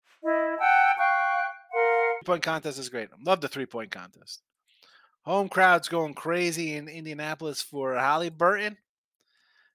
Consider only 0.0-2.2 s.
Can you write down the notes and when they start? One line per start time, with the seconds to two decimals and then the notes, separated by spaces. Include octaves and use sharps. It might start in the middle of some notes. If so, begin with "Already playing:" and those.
0.23 E4 D#5
0.59 F#5 G5 A5 E6
0.98 F5 G5 C#6 F#6
1.72 A#4 F5 F#5 C6